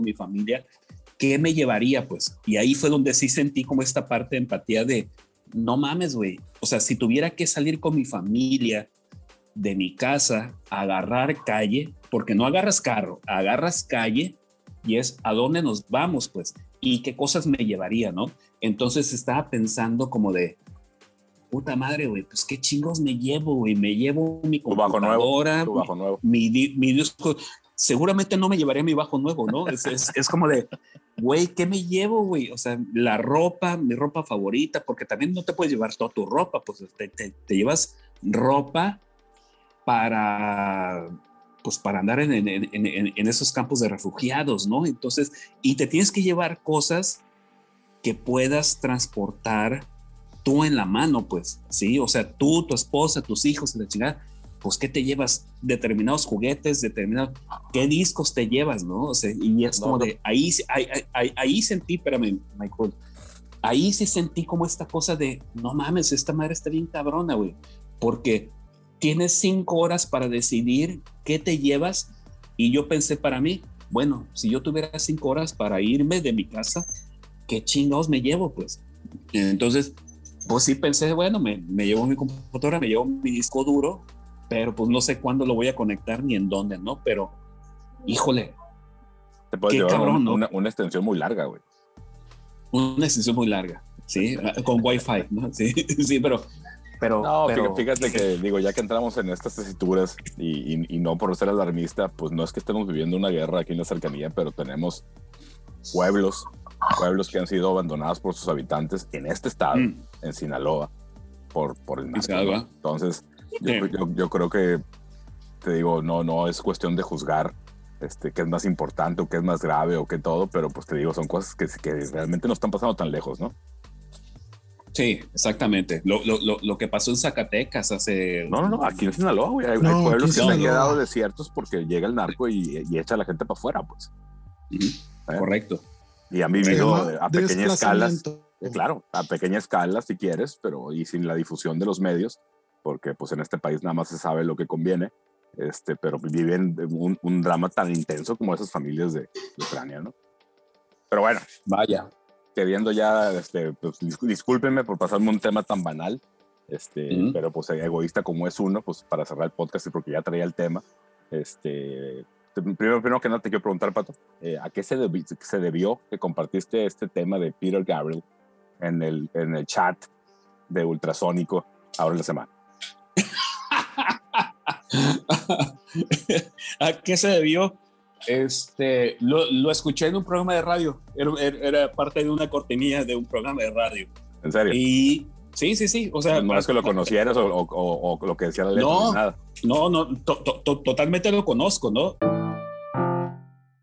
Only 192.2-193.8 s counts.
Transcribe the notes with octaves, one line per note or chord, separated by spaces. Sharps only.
A2 E3 D5
C3 F3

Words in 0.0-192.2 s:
mi familia, ¿qué me llevaría? Pues, y ahí fue donde sí sentí como esta parte de empatía de, no mames, güey, o sea, si tuviera que salir con mi familia de mi casa, agarrar calle, porque no agarras carro, agarras calle y es a dónde nos vamos, pues, y qué cosas me llevaría, ¿no? Entonces estaba pensando como de, puta madre, güey, pues qué chingos me llevo, güey, me llevo mi computadora, bajo nuevo, bajo nuevo. Mi, mi, disco, seguramente no me llevaría mi bajo nuevo, ¿no? Es, es, como de, güey, ¿qué me llevo, güey? O sea, la ropa, mi ropa favorita, porque también no te puedes llevar toda tu ropa, pues te, te, te llevas ropa para pues para andar en, en, en, en, esos campos de refugiados, ¿no? Entonces, y te tienes que llevar cosas que puedas transportar tú en la mano, pues, ¿sí? O sea, tú, tu esposa, tus hijos, la chingada, pues, ¿qué te llevas? Determinados juguetes, determinados, ¿qué discos te llevas, no? O sea, y es como de, ahí, ahí, ahí, ahí sentí, espérame, Michael, ahí sí sentí como esta cosa de, no mames, esta madre está bien cabrona, güey, porque tienes cinco horas para decidir qué te llevas. Y yo pensé para mí, bueno, si yo tuviera cinco horas para irme de mi casa, ¿qué chingados me llevo? Pues entonces, pues sí pensé, bueno, me, me llevo mi computadora, me llevo mi disco duro, pero pues no sé cuándo lo voy a conectar ni en dónde, ¿no? Pero, híjole. Te puedes llevar una, una, extensión muy larga, güey. Una extensión muy larga, sí, con Wi-Fi, ¿no? Sí, sí, pero pero, no, fíjate que digo, ya que entramos en estas tesituras y, y, no por ser alarmista, pues no es que estemos viviendo una guerra aquí en la cercanía, pero tenemos pueblos, pueblos que han sido abandonados por sus habitantes en este estado, mm. en Sinaloa, por, por el narco. Entonces, yo, creo que, te digo, no, no es cuestión de juzgar este, qué es más importante o qué es más grave o qué todo, pero pues te digo, son cosas que, que realmente no están pasando tan lejos, ¿no? Sí, exactamente. Lo, lo, lo, que pasó en Zacatecas hace. No, no, no. Aquí en Sinaloa, güey. Hay, pueblos que se han quedado desiertos porque llega el narco y, y echa a la gente para afuera, pues. ¿Eh? Correcto. Y han vivido a pequeña escala. Eh, claro, a pequeña escala si quieres, pero y sin la difusión de los medios, porque pues en este país nada más se sabe lo que conviene. Este, pero viven un, un drama tan intenso como esas familias de, de Ucrania, ¿no? Pero bueno. Vaya queriendo ya, este, pues, discúlpenme por pasarme un tema tan banal, este, pero pues egoísta como es uno, pues para cerrar el podcast y porque ya traía el tema, este, primero, primero que nada te quiero preguntar, Pato, eh, ¿a qué se, se debió que compartiste este tema de Peter Gabriel en el, en el chat de Ultrasónico ahora en la semana? ¿A qué se debió? Este, lo, lo, escuché en un programa de radio. Era, era, parte de una cortinilla de un programa de radio. ¿En serio? Y sí, sí, sí. O sea, no es que lo conocieras o, o, o, lo que decía la letra. No, nada. no, no, totalmente lo conozco, ¿no?